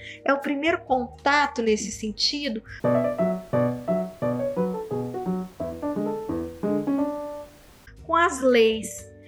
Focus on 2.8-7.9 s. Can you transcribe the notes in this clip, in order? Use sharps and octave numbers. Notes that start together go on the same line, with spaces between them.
B2 D5
E5
D5
F#3 E5
B2 D5
F#3 E5
B2 D5
C#5
F#3 B4
A4
B2 G#4
F#4
F#3
E2 E4
D4
D3 G#3
A4
E2
D3 G#3
C#4
D4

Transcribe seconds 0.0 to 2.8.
É o primeiro contato nesse sentido